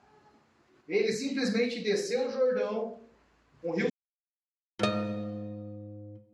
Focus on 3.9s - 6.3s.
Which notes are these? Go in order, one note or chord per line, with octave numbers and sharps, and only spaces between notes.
G#2 D#5